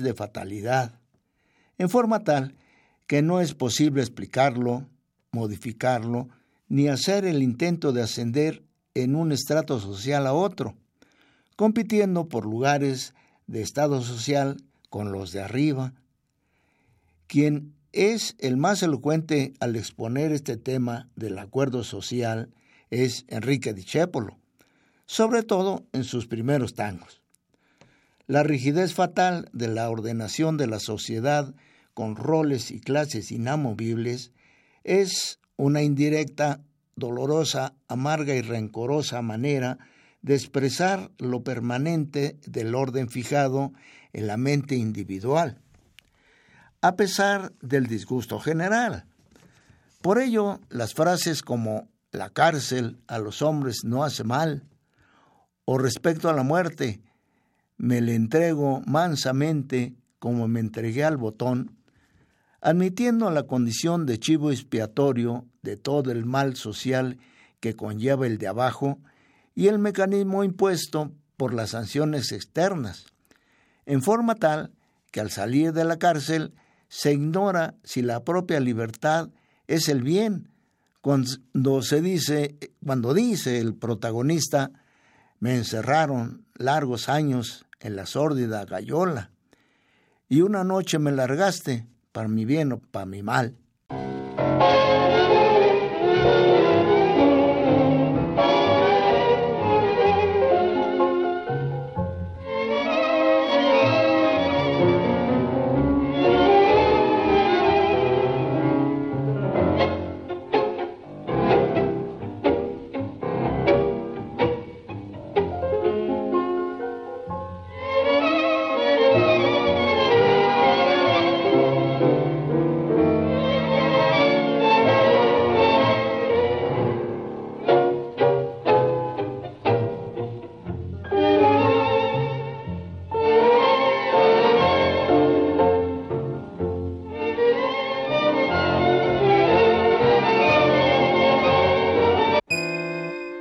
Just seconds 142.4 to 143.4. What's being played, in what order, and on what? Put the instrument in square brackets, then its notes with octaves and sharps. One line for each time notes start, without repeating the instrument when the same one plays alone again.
[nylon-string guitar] E3 B3 [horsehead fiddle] D4 C5 [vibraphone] F4 [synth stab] D#7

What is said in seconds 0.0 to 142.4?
de fatalidad, en forma tal que no es posible explicarlo, modificarlo ni hacer el intento de ascender en un estrato social a otro, compitiendo por lugares de estado social con los de arriba. Quien es el más elocuente al exponer este tema del acuerdo social es Enrique Dichépolo, sobre todo en sus primeros tangos. La rigidez fatal de la ordenación de la sociedad con roles y clases inamovibles es una indirecta, dolorosa, amarga y rencorosa manera de expresar lo permanente del orden fijado en la mente individual, a pesar del disgusto general. Por ello, las frases como la cárcel a los hombres no hace mal, o respecto a la muerte, me le entrego mansamente como me entregué al botón, admitiendo la condición de chivo expiatorio de todo el mal social que conlleva el de abajo y el mecanismo impuesto por las sanciones externas, en forma tal que al salir de la cárcel se ignora si la propia libertad es el bien, cuando se dice, cuando dice el protagonista, me encerraron largos años en la sórdida gallola, y una noche me largaste, para mi bien o para mi mal.